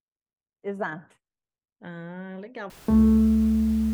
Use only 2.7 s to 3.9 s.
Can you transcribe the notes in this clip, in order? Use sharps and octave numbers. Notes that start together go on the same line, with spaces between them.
C#2 A3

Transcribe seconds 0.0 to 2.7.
Exato. Ah, legal.